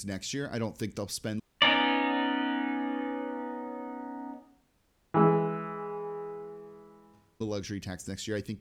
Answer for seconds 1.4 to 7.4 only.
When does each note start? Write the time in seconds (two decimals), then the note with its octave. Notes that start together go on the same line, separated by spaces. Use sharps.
1.62 B3 C#4 D#4 D5
5.14 E3 G#3